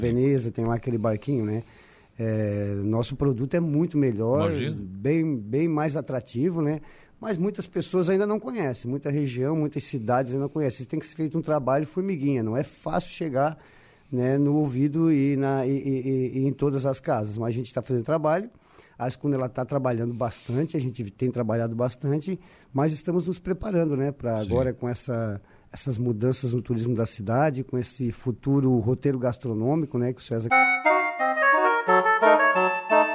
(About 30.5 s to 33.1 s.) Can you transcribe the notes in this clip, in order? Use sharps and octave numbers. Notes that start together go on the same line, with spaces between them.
C4 F#5
D#4 F#4 F5
C4 D#5
D#5
C#5
D#4 F#4
A#4
F#3 A4
A4
A3 D#4 A#4
C#5
F#3 A5
A3 D#4 A5